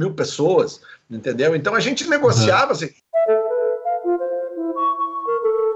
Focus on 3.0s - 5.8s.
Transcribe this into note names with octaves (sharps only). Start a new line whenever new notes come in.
E5
A4
B4
F5
F4
C5
E4
C#6
C#6
A#4
A4